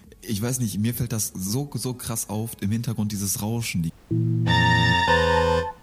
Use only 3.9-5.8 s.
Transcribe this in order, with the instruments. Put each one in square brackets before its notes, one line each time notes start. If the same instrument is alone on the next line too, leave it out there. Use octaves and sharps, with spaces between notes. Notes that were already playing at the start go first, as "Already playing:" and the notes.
[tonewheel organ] A#2 E3
[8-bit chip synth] F2 [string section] A#5 A6
[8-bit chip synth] E2 B4 C5 [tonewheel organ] A5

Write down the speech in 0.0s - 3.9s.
ich weiß nicht, mir fällt das so, so krass auf, im Hintergrund dieses Rauschen die